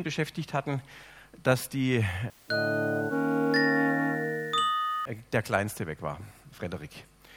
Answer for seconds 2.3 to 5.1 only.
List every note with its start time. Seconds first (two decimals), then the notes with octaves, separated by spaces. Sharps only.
2.50 A2 D3 D#5 F#6
3.11 D#3 A#3 C#4 A#4
3.54 A6 A#6
4.53 D#6 F#7